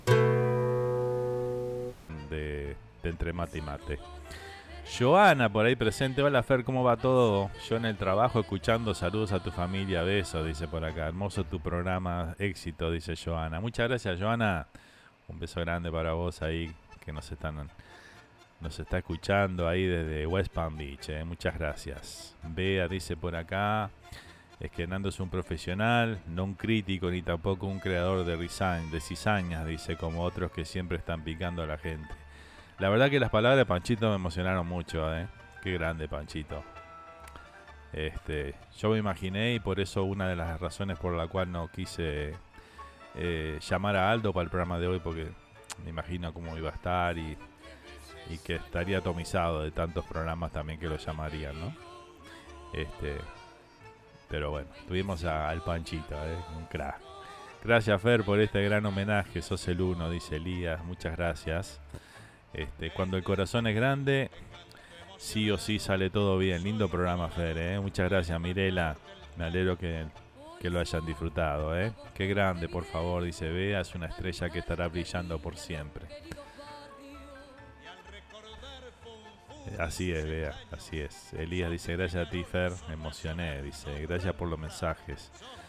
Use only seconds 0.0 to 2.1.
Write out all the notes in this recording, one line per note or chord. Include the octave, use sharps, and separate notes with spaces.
B2 A3